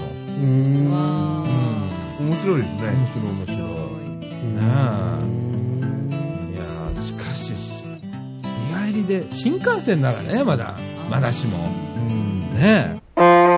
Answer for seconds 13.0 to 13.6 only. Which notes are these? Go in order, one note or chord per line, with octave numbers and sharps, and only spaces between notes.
F3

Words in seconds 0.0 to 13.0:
うーんわ面白いですね面白い面白い。うんねいやーしかし、日帰りで、新幹線ならね、まだ、まだしも。うんね。